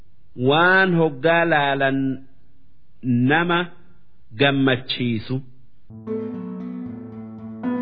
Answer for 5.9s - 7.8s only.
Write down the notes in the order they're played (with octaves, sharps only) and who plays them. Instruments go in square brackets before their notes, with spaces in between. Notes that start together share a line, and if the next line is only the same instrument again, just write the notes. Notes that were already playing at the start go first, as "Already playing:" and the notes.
Already playing: [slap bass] A2
[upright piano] A3 [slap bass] B3
[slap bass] F#3
B3
A2
A2
A2
[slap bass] F3 [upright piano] B3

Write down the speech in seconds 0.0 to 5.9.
waan hoggaa laalan nama gammachiisu